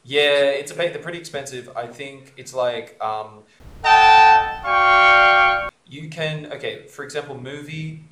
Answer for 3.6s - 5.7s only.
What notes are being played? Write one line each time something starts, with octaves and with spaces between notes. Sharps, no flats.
A4 D#5 F#5 G5 A5
F#4 D5 F5 G5 C#6